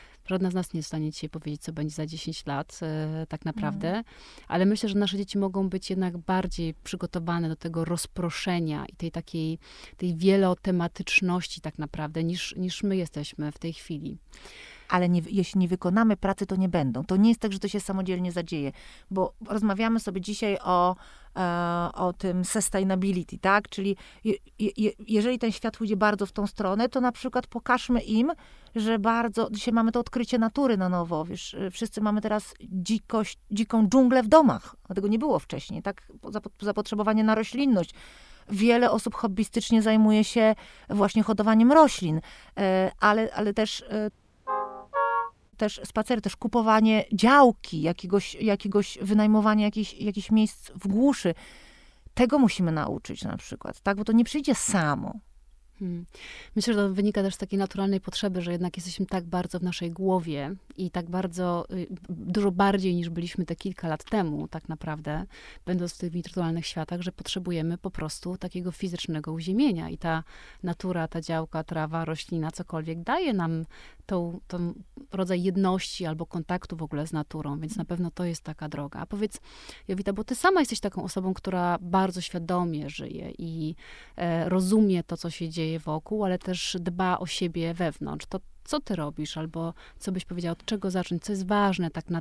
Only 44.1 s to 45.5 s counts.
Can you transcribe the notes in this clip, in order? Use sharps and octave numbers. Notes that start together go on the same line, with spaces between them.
G#3 C4 G4 G#4 C5
A#4 C#5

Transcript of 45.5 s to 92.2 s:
też spacery, też kupowanie działki, jakiegoś, jakiegoś wynajmowanie jakichś, jakichś miejsc w głuszy. Tego musimy nauczyć na przykład, tak? Bo to nie przyjdzie samo. Hmm. Myślę, że to wynika też z takiej naturalnej potrzeby, że jednak jesteśmy tak bardzo w naszej głowie i tak bardzo, y, dużo bardziej niż byliśmy te kilka lat temu, tak naprawdę, będąc w tych wirtualnych światach, że potrzebujemy po prostu takiego fizycznego uziemienia. I ta natura, ta działka, trawa, roślina, cokolwiek daje nam tą, tą rodzaj jedności albo kontaktu w ogóle z naturą, więc na pewno to jest taka droga. A powiedz, Jowita, bo ty sama jesteś taką osobą, która bardzo świadomie żyje i e, rozumie to, co się dzieje wokół, ale też dba o siebie wewnątrz. To co ty robisz, albo co byś powiedział, od czego zacząć, co jest ważne tak na